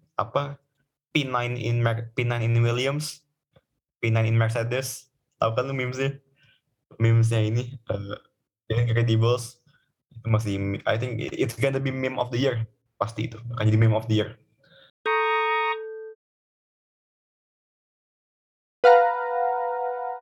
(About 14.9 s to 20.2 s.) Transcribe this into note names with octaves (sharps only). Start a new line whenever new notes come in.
A4 A#5 C#6 D#6 G6
B4 F5 F#5 A#5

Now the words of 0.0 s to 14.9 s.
apa P9 in Mer- P9 in Williams, P9 in Mercedes. Tahu kan lu memesnya? Memesnya ini uh, Incredibles itu masih I think it's gonna be meme of the year pasti itu akan jadi meme of the year.